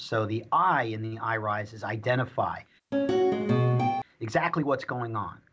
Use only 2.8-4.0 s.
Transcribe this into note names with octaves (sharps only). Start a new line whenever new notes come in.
C#4
F#4
G#3
B2
G5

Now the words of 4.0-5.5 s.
exactly what's going on.